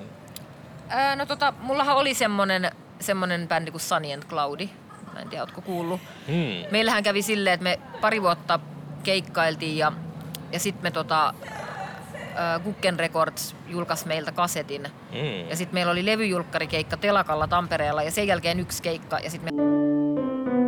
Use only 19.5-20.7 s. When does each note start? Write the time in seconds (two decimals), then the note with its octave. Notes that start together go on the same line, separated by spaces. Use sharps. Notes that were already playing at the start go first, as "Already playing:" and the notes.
Already playing: D3
19.58 D4
20.17 C4
20.46 B3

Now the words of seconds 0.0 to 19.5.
niin- Ää, no tota, mullahan oli semmonen, semmonen bändi kuin Sunny and Cloudy. Mä en tiedä, ootko kuullut. Hmm. Meillähän kävi silleen, että me pari vuotta keikkailtiin ja, ja sitten me tota, ää, Gucken Records julkaisi meiltä kasetin. Hmm. Ja sitten meillä oli levyjulkkarikeikka Telakalla Tampereella ja sen jälkeen yksi keikka ja sitten me